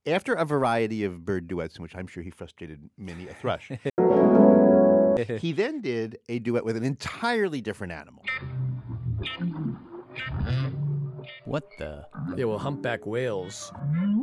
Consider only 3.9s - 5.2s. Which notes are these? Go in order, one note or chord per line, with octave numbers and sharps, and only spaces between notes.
F#3 A3 B4
A3 C#4
E4
G#3 B3
F#3 A3 C#4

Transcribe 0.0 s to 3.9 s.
After a variety of bird duets, in which I'm sure he frustrated many a thrush,